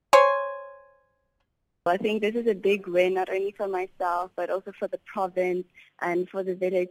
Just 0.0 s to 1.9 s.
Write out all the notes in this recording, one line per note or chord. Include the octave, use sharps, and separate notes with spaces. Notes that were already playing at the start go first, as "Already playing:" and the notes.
C5 C#5 G#5